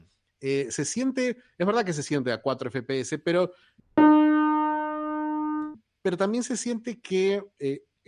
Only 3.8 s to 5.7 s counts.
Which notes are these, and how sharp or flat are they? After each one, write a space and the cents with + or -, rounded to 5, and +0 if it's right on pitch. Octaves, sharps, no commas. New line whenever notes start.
D#4 -40